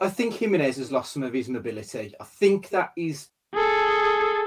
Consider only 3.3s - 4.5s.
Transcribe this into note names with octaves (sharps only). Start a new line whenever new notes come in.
G#4 A4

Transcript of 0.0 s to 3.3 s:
I think Jimenez has lost some of his mobility. I think that is